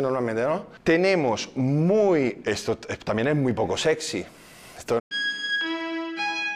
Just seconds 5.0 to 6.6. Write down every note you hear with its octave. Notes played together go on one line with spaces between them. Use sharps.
G#6
E4
G#5